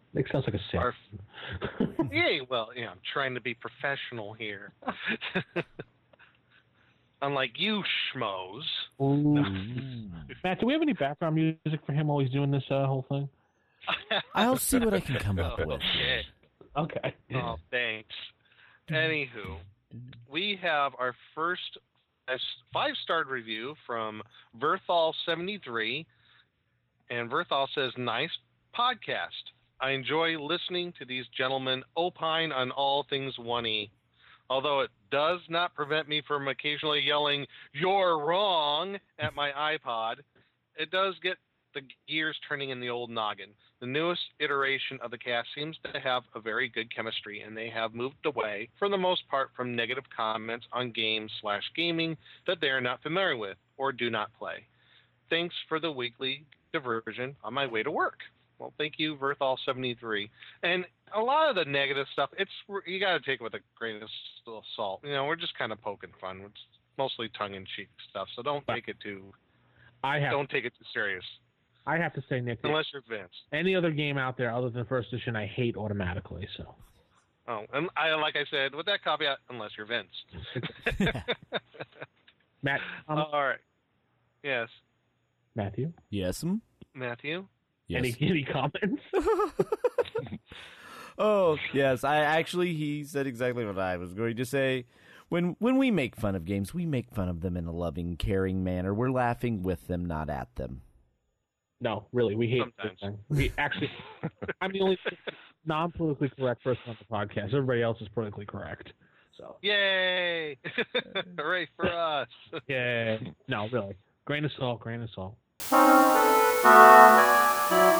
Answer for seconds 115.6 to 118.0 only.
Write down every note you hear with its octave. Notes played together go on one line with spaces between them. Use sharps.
C4 C#4 D#4
A4 B4
A3 B3 F#4
D5 G#5
F#3 E4 D5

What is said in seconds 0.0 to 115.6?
it sounds like a Our- yeah, Well, yeah, I'm trying to be professional here. Unlike you schmoes. Matt, do we have any background music for him while he's doing this uh, whole thing? I'll see what I can come up with. Okay. Okay. Oh, thanks. Anywho, we have our first five star review from Verthal73. And Verthal says, Nice podcast. I enjoy listening to these gentlemen opine on all things 1E. Although it does not prevent me from occasionally yelling, You're wrong at my iPod, it does get the gears turning in the old noggin. The newest iteration of the cast seems to have a very good chemistry, and they have moved away, for the most part, from negative comments on games slash gaming that they are not familiar with or do not play. Thanks for the weekly diversion on my way to work. Well, thank you, Verthal73. And a lot of the negative stuff, it's you got to take it with a grain of salt. You know, we're just kind of poking fun. It's mostly tongue in cheek stuff, so don't take it too. I have Don't take it too serious, I have to say, Nick, unless you're Vince. any other game out there other than first edition, I hate automatically. So Oh, and I like I said with that caveat, unless you're Vince. Matt, um, All right. Yes, Matthew, Yes? Matthew. yes. any any comments? Oh yes, I actually he said exactly what I was going to say. When when we make fun of games, we make fun of them in a loving, caring manner. We're laughing with them, not at them. No, really, we hate Sometimes. this thing. We actually, I'm the only non-politically correct person on the podcast. Everybody else is politically correct. So, Yay! Hooray for us! yeah, no, really, grain of salt, grain of salt.